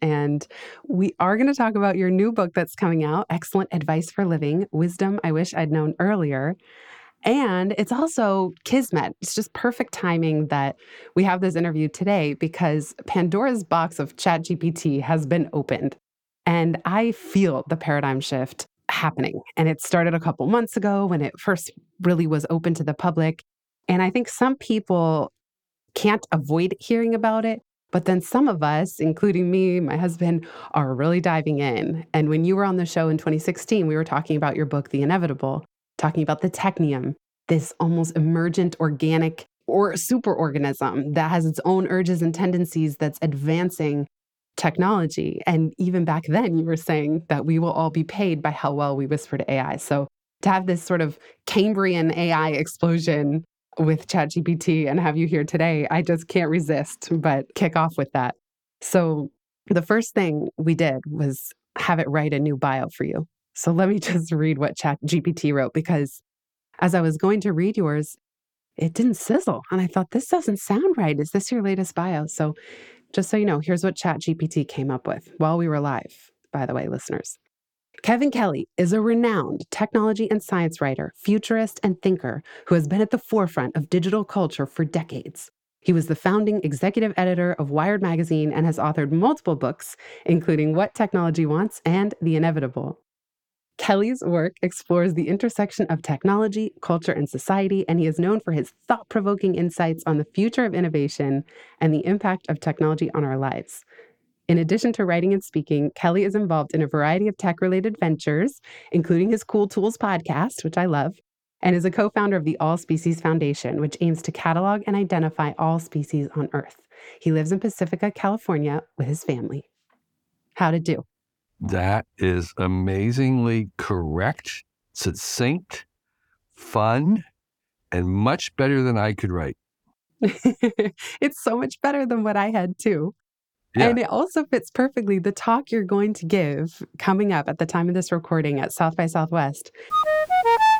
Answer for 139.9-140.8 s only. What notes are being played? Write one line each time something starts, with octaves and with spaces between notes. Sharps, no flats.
D#6
D#5
F#5
A#4
A5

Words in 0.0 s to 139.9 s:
And we are going to talk about your new book that's coming out Excellent Advice for Living Wisdom I Wish I'd Known Earlier. And it's also Kismet. It's just perfect timing that we have this interview today because Pandora's box of ChatGPT has been opened. And I feel the paradigm shift happening. And it started a couple months ago when it first really was open to the public. And I think some people can't avoid hearing about it. But then some of us, including me, my husband, are really diving in. And when you were on the show in 2016, we were talking about your book, The Inevitable, talking about the technium, this almost emergent organic or superorganism that has its own urges and tendencies that's advancing technology. And even back then, you were saying that we will all be paid by how well we whisper to AI. So to have this sort of Cambrian AI explosion with ChatGPT and have you here today, I just can't resist but kick off with that. So, the first thing we did was have it write a new bio for you. So, let me just read what ChatGPT wrote because as I was going to read yours, it didn't sizzle. And I thought, this doesn't sound right. Is this your latest bio? So, just so you know, here's what ChatGPT came up with while we were live, by the way, listeners. Kevin Kelly is a renowned technology and science writer, futurist, and thinker who has been at the forefront of digital culture for decades. He was the founding executive editor of Wired magazine and has authored multiple books, including What Technology Wants and The Inevitable. Kelly's work explores the intersection of technology, culture, and society, and he is known for his thought provoking insights on the future of innovation and the impact of technology on our lives. In addition to writing and speaking, Kelly is involved in a variety of tech related ventures, including his Cool Tools podcast, which I love, and is a co founder of the All Species Foundation, which aims to catalog and identify all species on Earth. He lives in Pacifica, California with his family. How to do? That is amazingly correct, succinct, fun, and much better than I could write. it's so much better than what I had, too. Yeah. And it also fits perfectly. The talk you're going to give coming up at the time of this recording at South by Southwest